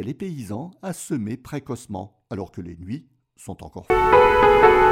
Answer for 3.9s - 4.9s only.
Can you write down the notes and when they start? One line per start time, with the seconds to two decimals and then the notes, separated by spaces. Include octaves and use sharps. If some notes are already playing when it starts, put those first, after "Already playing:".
Already playing: F#4 A4
4.12 G#4 B4
4.43 G#4 B4
4.63 F#4 A4